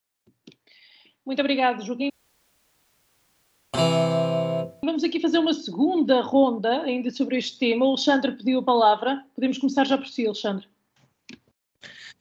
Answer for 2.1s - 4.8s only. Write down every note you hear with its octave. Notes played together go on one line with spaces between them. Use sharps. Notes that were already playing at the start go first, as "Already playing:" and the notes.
C3 E3